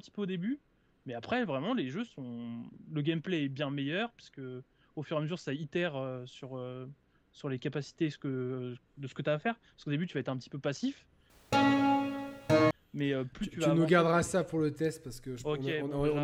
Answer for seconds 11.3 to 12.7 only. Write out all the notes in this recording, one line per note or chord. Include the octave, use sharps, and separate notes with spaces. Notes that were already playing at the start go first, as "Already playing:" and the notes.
C#4
D#3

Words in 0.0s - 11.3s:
petit peu au début. Mais après, vraiment, les jeux sont. Le gameplay est bien meilleur, puisque au fur et à mesure, ça itère euh, sur, sur les capacités de ce que tu as à faire. Parce qu'au début, tu vas être un petit peu passif.